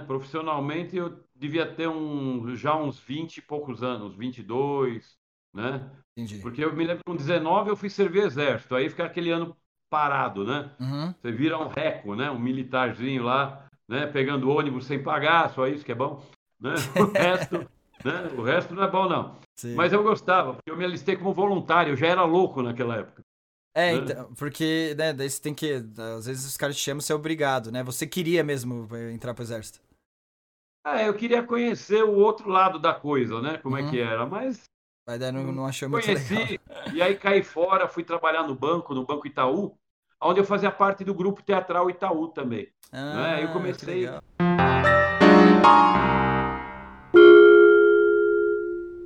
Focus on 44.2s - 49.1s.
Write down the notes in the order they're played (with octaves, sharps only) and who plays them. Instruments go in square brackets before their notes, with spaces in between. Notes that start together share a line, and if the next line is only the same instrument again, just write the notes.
[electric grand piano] F3
F2 C3
D5 E6 A6 A#6
F#3 G#3 D4 D#4 F4 F#4
G#5 A#5 C6 C#6 D#6 F6
C2
[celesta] F4 G#4 F6 G7